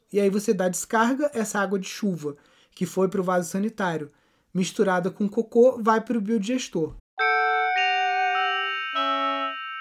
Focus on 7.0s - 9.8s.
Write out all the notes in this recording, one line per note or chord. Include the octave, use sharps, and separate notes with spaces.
A4 F#5 G6 C#7 D7
G4 A#6 D#7 F7
E6
C#4 E5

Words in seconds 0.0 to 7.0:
E aí você dá descarga, essa água de chuva que foi para o vaso sanitário misturada com cocô vai para o biodigestor.